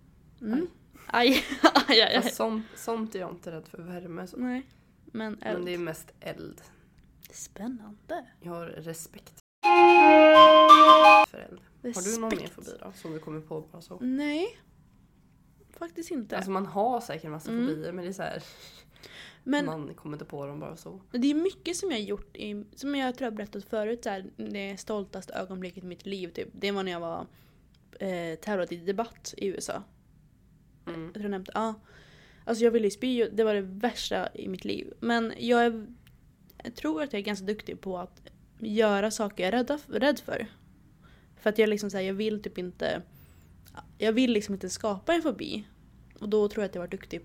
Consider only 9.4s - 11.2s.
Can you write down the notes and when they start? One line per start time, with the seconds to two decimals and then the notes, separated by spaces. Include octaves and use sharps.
9.64 F4 G#5
9.75 G#5
9.88 G#5
9.99 D#4
10.35 C6
10.69 D#4 D6
10.87 C6
11.04 G#5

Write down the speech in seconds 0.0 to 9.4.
Mm. Aj. aj, aj, aj. Sånt, sånt är jag inte rädd för värme. Så. Nej. Men eld. Men det är mest eld. Spännande. Jag har respekt